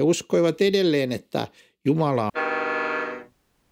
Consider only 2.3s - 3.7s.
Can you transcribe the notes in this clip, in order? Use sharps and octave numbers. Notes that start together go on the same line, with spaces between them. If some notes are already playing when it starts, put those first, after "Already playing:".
G2 B2 D#3